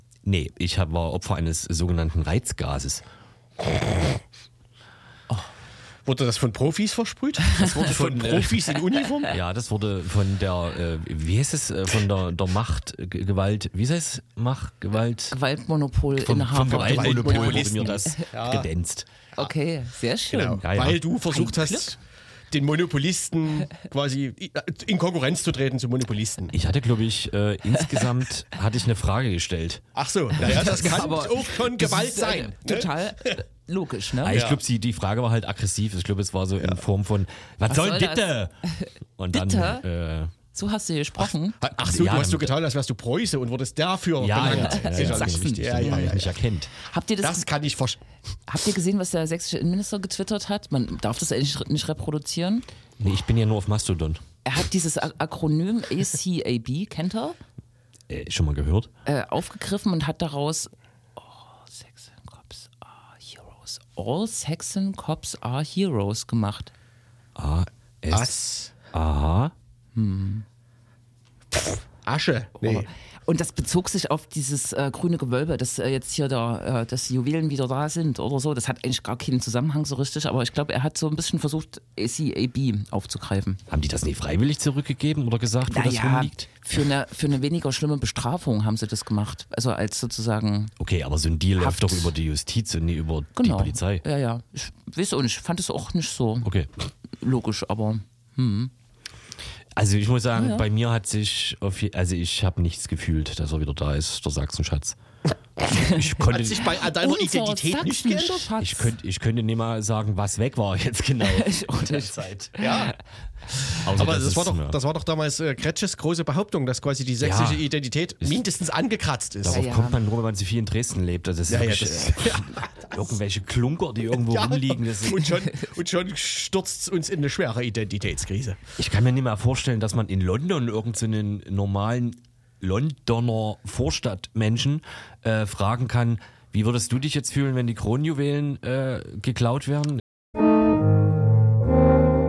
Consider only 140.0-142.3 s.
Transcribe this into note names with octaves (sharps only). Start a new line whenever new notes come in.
A3 D#4
G#2 D#3
A2
D#2 C4